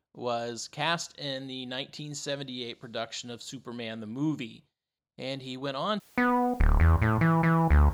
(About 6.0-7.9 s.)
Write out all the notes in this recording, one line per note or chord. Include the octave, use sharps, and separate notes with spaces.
B3
D1
E2
A2
E3
E3
D2